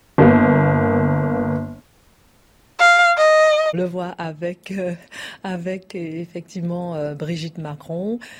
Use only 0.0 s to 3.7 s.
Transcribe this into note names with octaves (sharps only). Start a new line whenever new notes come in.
G1 A#3 B3
F5
D#5